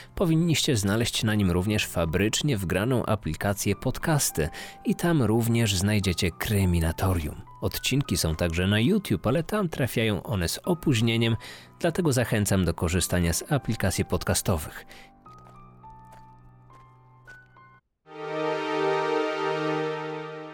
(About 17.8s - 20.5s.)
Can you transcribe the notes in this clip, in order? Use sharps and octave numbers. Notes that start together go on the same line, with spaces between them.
D#3 D#4 G4 A4 A#4 D#5